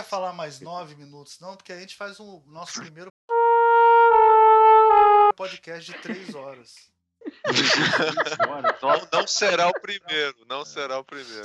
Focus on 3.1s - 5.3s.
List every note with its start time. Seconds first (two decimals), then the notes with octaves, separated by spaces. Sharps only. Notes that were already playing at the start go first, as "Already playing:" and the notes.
3.31 A#4
4.11 A4
4.90 G#4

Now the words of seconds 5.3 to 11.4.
podcast de três horas. não, não, será o primeiro, não é. será o primeiro.